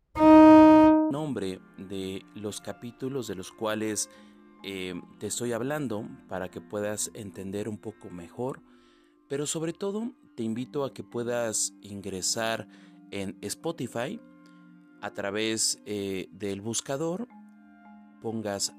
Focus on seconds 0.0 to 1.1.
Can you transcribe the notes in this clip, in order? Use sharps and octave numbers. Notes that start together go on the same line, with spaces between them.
D#4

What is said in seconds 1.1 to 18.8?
nombre de los capítulos de los cuales eh, te estoy hablando para que puedas entender un poco mejor, pero sobre todo te invito a que puedas ingresar en Spotify a través eh, del buscador, pongas